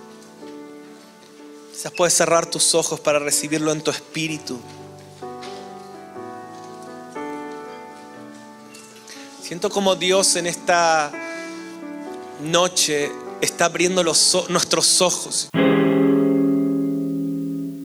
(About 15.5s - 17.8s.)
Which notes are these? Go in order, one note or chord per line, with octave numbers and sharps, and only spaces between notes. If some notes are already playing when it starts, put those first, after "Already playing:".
E3 G#3 C#4 G4 G#4 C5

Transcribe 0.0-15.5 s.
Quizás puedes cerrar tus ojos para recibirlo en tu espíritu. Siento como Dios en esta noche está abriendo nuestros ojos.